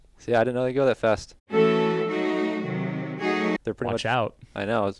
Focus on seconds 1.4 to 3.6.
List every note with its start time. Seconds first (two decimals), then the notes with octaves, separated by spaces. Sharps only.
1.51 E3 A3 C#4 F#4 A4
2.07 F#3 A3 D#4 F#4
2.64 C3 D#3 F#3
3.20 F#3 A3 D#4 F#4 G#4